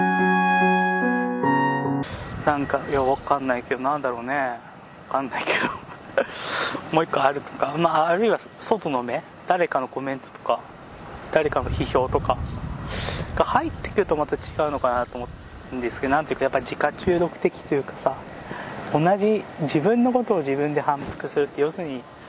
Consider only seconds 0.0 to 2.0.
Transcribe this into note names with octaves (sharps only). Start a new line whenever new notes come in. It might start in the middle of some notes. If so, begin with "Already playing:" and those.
Already playing: F#3 C#4 F#4 G#5
F#3
F#3
B3
C#3 A#5
C#3